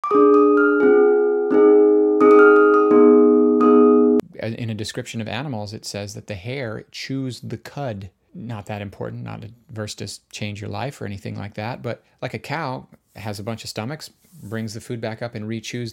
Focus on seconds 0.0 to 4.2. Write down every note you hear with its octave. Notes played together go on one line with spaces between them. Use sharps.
D6
D4 G#4 D#6
D#6
F6
C4 F4 G#4
C4 D#4 G#4
C4 D#4 G#4 D#6
D#6
F6
D#6
D#6
B3 D#4 G#4
B3 D#4 G#4 D#6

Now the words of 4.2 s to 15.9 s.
In a description of animals, it says that the hare chews the cud. Not that important, not a verse to change your life or anything like that, but like a cow has a bunch of stomachs, brings the food back up and re-chews